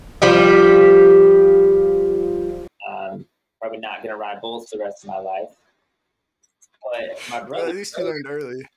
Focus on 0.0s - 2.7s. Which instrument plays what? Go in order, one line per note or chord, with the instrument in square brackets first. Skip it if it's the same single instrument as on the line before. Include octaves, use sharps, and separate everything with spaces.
[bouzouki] F3 G3 G4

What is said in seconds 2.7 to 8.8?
Um, probably not going to ride bulls the rest of my life. But my brother, well, at least you learned early.